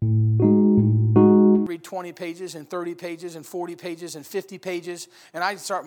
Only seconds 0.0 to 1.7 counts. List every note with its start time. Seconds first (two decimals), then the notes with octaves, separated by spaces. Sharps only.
0.02 A2
0.40 G#3 D#4 F#4
0.78 A2
1.16 G#3 D#4 F#4